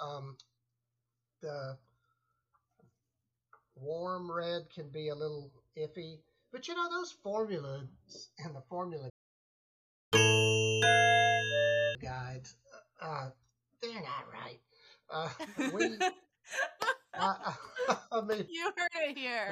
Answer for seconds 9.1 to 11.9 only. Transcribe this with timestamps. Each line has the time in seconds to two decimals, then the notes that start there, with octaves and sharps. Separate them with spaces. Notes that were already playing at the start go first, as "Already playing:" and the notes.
10.13 A2 C#5 E7 F7 G7
10.82 B4 F5 G#6
11.51 D5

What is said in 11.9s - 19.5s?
guides, uh, they're not right. Uh, we, I, I mean, You heard it here.